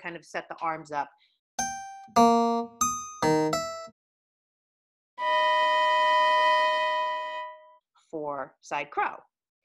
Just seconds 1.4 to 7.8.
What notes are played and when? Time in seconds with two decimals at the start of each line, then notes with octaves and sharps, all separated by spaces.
1.59 G5
2.17 A#3
2.81 D#6
3.23 D#3
3.53 E5
5.20 D#5 B5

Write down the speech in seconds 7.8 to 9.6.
for side crow.